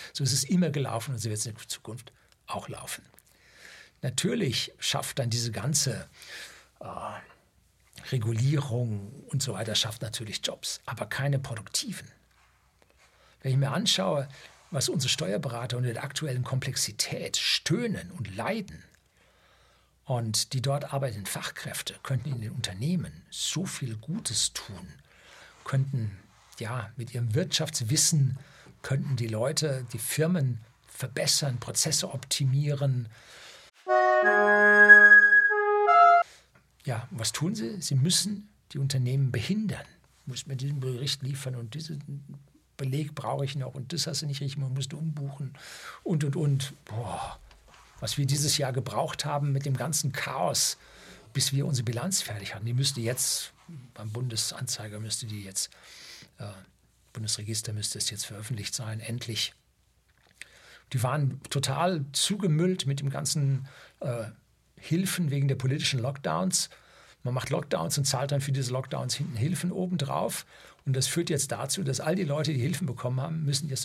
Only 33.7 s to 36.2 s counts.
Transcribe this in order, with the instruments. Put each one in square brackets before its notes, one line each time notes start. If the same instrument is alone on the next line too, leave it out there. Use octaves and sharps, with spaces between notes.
[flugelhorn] F#4 [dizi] D#5
[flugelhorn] G#3 [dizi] G#6
[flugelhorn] G#4
[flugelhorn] F5 [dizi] E6